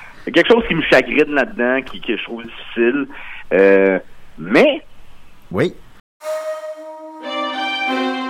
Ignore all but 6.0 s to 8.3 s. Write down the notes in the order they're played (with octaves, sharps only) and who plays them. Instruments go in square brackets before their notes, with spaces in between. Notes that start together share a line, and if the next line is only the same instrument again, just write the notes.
[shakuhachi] D#5
D#4
[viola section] C4 D5
G5
[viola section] C4 C5 [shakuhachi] F#4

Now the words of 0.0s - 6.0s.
y a quelque chose qui me chagrine là-dedans, qui, que je trouve difficile. Euh, mais Oui.